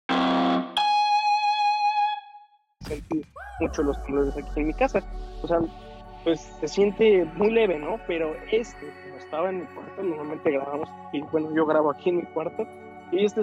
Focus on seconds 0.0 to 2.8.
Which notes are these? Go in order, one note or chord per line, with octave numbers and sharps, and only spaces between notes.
F#3 C4
G#5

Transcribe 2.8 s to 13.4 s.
sentir mucho los temblores aquí en mi casa, o sea, pues se siente muy leve, ¿no? Pero este, como estaba en mi cuarto, normalmente grabamos y bueno, yo grabo aquí en mi cuarto, y este